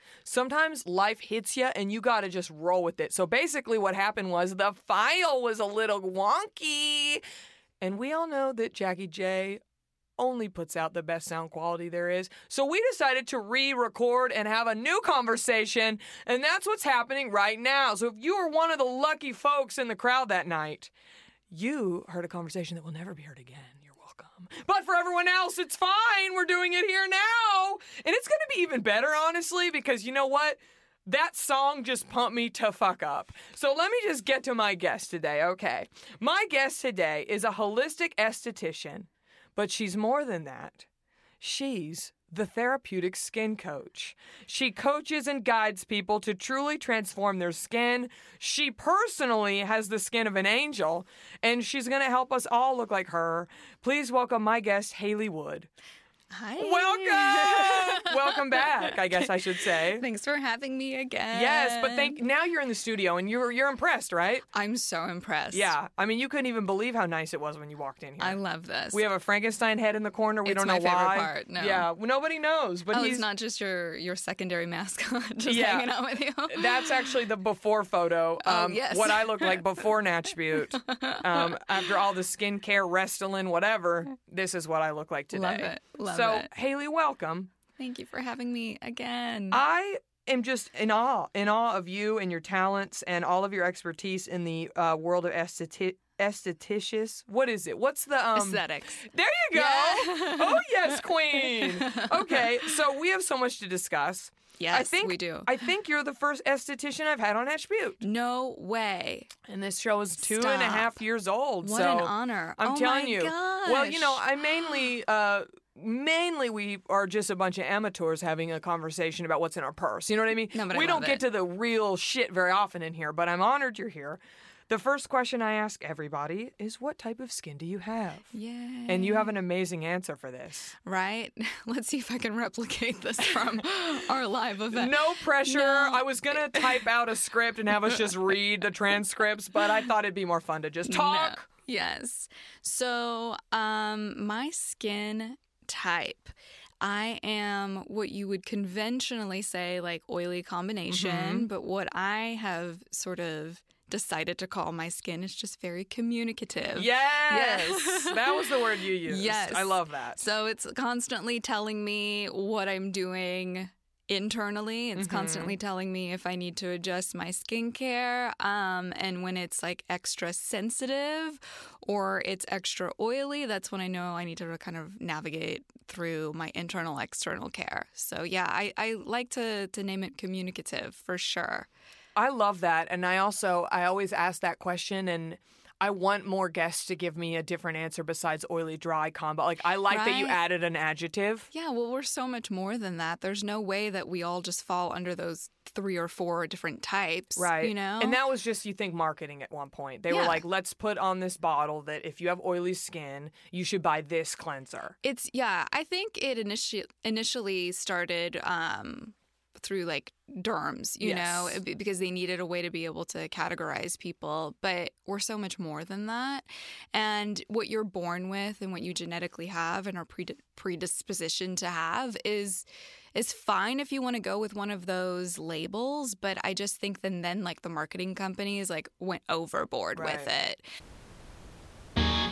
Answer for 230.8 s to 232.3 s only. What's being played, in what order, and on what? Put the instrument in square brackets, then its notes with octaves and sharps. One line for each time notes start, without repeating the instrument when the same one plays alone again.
[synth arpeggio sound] D#2 [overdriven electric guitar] F#3 G#4